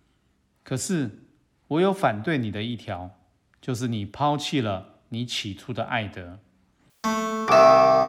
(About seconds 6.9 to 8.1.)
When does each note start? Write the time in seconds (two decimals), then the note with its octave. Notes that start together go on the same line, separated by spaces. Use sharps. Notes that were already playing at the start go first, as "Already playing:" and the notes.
7.04 A3
7.48 C2 D#3 E5 D6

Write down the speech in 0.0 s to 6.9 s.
可是我有反对你的一条，就是你抛弃了你起初的爱德。